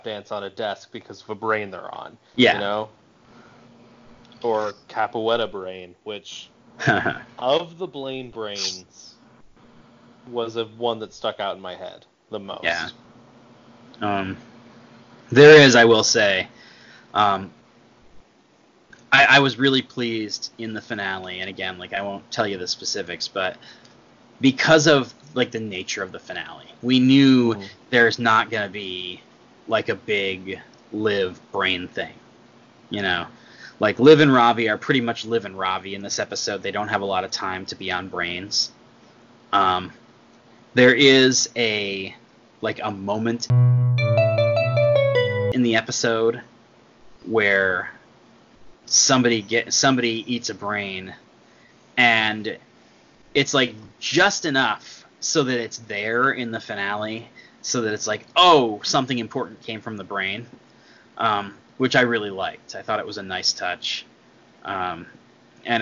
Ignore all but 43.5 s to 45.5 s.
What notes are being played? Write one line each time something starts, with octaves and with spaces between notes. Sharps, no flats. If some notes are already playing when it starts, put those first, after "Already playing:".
Already playing: B2
A2 D5
E5
D5
B2 E5
D5
C#5
G#2 B4